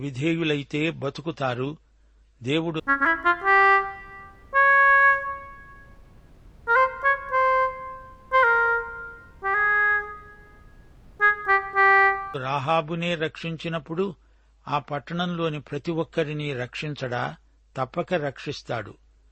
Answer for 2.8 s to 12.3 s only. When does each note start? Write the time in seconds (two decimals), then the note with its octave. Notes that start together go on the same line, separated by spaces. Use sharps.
2.88 C#4
3.01 C#4
3.06 E4
3.25 F4
3.44 G4
4.55 C#5
6.68 A#4
6.76 C5
7.04 C#5
7.32 C5
8.33 C5
8.43 A#4
9.44 G4
9.55 G#4
11.21 G#4
11.48 G4
11.76 G4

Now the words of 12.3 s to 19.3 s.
రాహాబునే రక్షించినప్పుడు ఆ పట్టణంలోని ప్రతి ఒక్కరిని రక్షించడా తప్పక రక్షిస్తాడు.